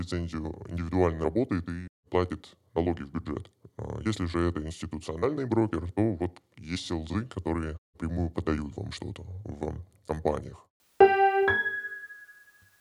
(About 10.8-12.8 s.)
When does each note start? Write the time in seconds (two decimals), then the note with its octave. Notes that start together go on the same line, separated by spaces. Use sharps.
11.00 G4
11.48 G#6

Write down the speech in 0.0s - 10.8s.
лицензию, индивидуально работает и платит налоги в бюджет. А если же это институциональный брокер, то вот есть селзы, которые прямую подают вам что-то в компаниях.